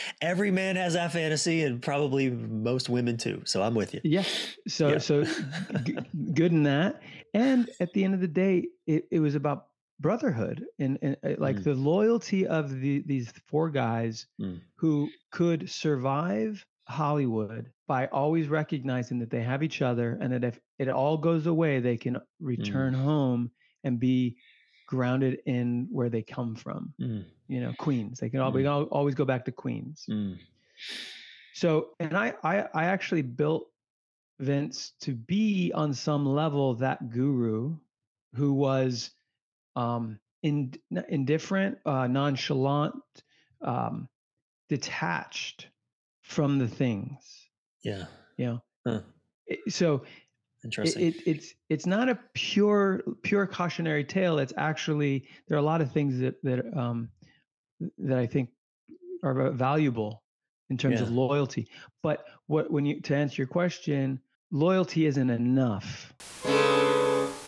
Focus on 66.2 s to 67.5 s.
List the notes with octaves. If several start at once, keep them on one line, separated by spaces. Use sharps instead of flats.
C#3 G#3 D4 A4 B4 C6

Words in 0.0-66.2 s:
every man has that fantasy and probably most women too so i'm with you yeah so yeah. so g- good in that and at the end of the day it, it was about brotherhood and, and uh, like mm. the loyalty of the, these four guys mm. who could survive Hollywood by always recognizing that they have each other and that if it all goes away, they can return mm. home and be grounded in where they come from. Mm. You know, Queens. They can all, mm. always go back to Queens. Mm. So, and I, I, I actually built Vince to be on some level that guru who was um, in, indifferent, uh, nonchalant, um, detached from the things. Yeah. You know. Huh. so Interesting. It, it, it's it's not a pure pure cautionary tale. It's actually there are a lot of things that that um that I think are valuable in terms yeah. of loyalty. But what when you to answer your question, loyalty isn't enough.